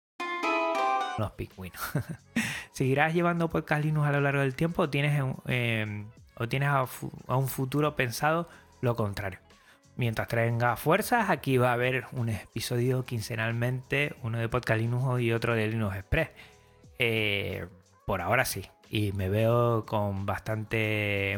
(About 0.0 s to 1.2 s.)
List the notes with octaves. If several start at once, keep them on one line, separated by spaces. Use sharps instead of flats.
F4
E4 G#4 A4 E5
G4 C5
F#5